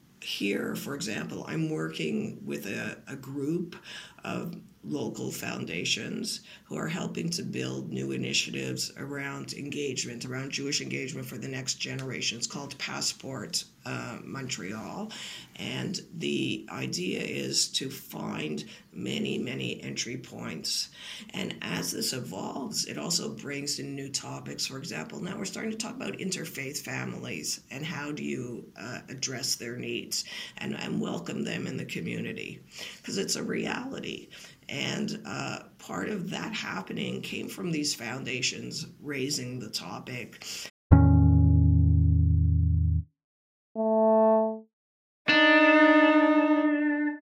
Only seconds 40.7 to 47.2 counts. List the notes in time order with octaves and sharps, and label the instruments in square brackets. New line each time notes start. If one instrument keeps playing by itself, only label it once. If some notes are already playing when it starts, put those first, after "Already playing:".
[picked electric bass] E2 A2 D#3 C#4
[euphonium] A3
[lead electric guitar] D4 [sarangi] D#4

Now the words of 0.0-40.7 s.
here, for example, I'm working with a, a group of local foundations who are helping to build new initiatives around engagement, around Jewish engagement for the next generation. It's called Passport uh, Montreal. And the idea is to find many, many entry points. And as this evolves, it also brings in new topics. For example, now we're starting to talk about interfaith families and how do you uh, address their needs and, and welcome them in the community. Because it's a reality. And uh, part of that happening came from these foundations raising the topic.